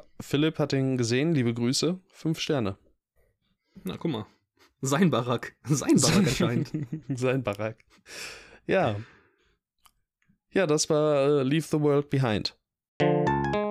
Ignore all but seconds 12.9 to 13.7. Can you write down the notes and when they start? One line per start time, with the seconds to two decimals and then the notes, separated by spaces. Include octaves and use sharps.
13.00 D3 F3
13.27 C#2 A5
13.44 G#5
13.53 G#3